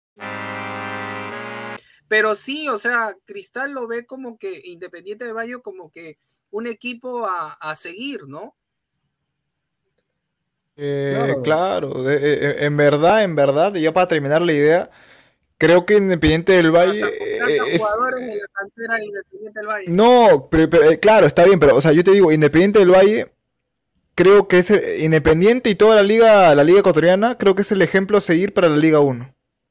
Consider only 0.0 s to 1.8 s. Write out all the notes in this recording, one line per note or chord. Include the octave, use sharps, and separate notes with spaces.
G#2 G3 C4 G4
A#2 G#3 C#4